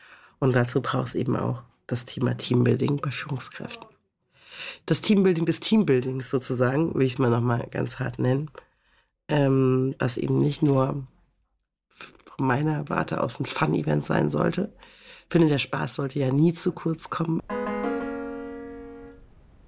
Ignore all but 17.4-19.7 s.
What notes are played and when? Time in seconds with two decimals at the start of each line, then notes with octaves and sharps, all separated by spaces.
17.50 G#3 B3
17.66 G#3 B3
17.83 A#3 C#4
18.00 A#3 C#4